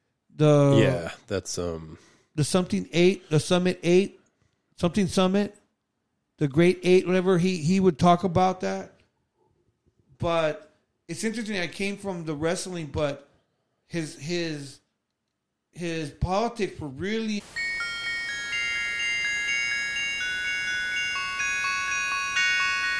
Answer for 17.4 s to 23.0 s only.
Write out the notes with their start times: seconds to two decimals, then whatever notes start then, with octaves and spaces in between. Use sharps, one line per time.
17.56 A#6 C#7
17.80 F6
18.04 A#6 C#7
18.29 G#6
18.52 C7 F7
18.75 G#6
18.99 C7 F7
19.25 G#6
19.48 C#7 F7
19.71 G#6
19.96 C#7 F7
20.21 F#6
20.44 C#7 F7
20.67 F#6
20.92 C#7 F7
21.15 C#6
21.39 G#6 D#7
21.64 C#6
21.88 G#6 D#7
22.12 C#6
22.36 F#6 A#6 C#7 F7
22.60 C#6
22.83 F#6 A#6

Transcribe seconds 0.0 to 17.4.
The yeah, that's um. the something eight, the summit eight, something summit, the great eight, whatever. He he would talk about that. But it's interesting. I came from the wrestling, but his his his politics were really